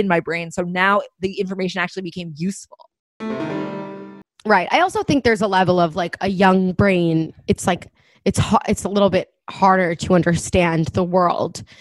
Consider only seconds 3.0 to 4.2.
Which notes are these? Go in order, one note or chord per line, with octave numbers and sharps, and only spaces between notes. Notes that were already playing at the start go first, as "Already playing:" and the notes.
A3
C3
D#3
G3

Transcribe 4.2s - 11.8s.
Right. I also think there's a level of like a young brain. It's like it's it's a little bit harder to understand the world